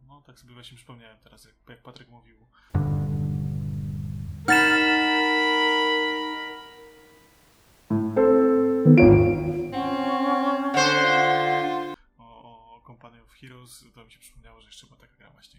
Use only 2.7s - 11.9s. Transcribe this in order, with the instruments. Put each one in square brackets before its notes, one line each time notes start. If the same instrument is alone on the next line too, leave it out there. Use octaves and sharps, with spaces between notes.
[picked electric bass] D#1 G2 D3
[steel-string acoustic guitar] D#4 [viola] A#4 B5 [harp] F#5 [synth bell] F6 A6 E7
[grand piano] A2
C4 A4 C5
[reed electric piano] D#3 B3
[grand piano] G#1 C#5 D7 [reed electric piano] F4
[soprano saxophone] C4 [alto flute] C#4 [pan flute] F#5
[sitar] D3 C5 [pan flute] F#5
[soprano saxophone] F4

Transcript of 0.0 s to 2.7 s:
No, tak sobie właśnie przypomniałem teraz, jak, jak Patryk mówił